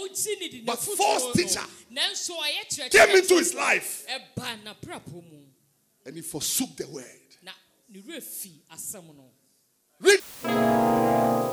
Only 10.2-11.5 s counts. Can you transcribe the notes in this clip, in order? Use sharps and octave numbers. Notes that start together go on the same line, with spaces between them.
B2 D3 A#3 C4 E4 G#4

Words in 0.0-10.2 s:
wogyi ne di But false teacher nanso ɔyɛ came into his life ɛba n'abrabɔ mu and he forsook the word. na ne werɛ fi asɛm no Read